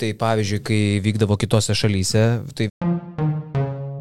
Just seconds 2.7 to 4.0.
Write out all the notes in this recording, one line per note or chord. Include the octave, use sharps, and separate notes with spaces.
F3
D#3
C#3